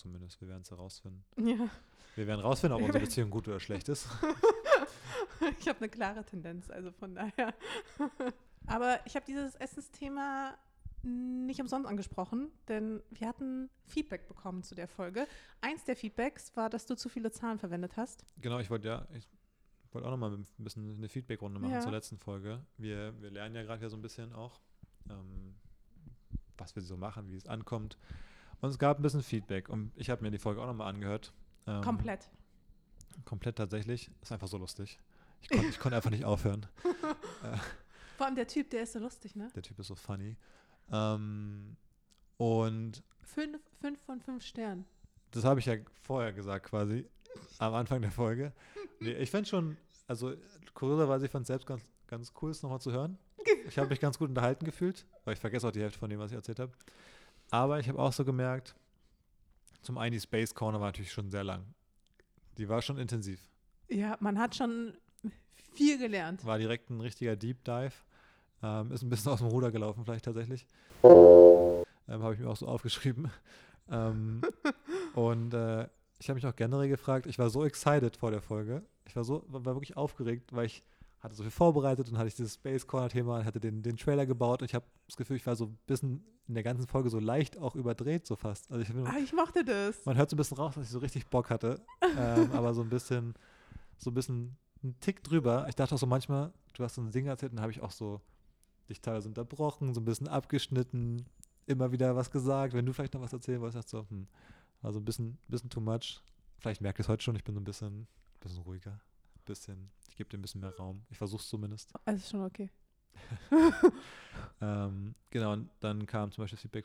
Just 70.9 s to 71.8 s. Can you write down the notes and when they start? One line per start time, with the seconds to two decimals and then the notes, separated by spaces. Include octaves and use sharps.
71.04 B2
71.09 F3
71.14 F2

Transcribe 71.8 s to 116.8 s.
Ähm, habe ich mir auch so aufgeschrieben. Ähm, und äh, ich habe mich auch generell gefragt, ich war so excited vor der Folge. Ich war so, war wirklich aufgeregt, weil ich hatte so viel vorbereitet und hatte ich dieses Space Corner Thema und hatte den, den Trailer gebaut und ich habe das Gefühl, ich war so ein bisschen in der ganzen Folge so leicht auch überdreht, so fast. Also ich Ah, ich mochte das. man hört so ein bisschen raus, dass ich so richtig Bock hatte, ähm, aber so ein bisschen, so ein bisschen einen Tick drüber. Ich dachte auch so manchmal, du hast so ein Ding erzählt und dann habe ich auch so dich teilweise unterbrochen, so ein bisschen abgeschnitten, immer wieder was gesagt. Wenn du vielleicht noch was erzählen wolltest, dachte ich so, hm, war so ein bisschen, bisschen too much. Vielleicht merkt ihr es heute schon, ich bin so ein bisschen, bisschen ruhiger. Bisschen, ich gebe dir ein bisschen mehr Raum. Ich versuche es zumindest. Also ist schon okay. Ähm, genau, und dann kam zum Beispiel Feedback